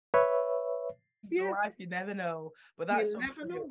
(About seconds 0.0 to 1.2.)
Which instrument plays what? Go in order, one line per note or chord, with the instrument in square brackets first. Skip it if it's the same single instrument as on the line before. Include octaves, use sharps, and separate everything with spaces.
[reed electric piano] B4 C#5 E5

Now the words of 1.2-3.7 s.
Yeah. life, you never know. But that's never know.